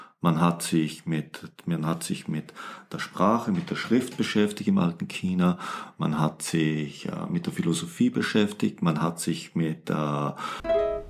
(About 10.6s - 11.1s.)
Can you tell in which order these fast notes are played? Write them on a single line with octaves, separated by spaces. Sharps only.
E4 E5 G#4 D#5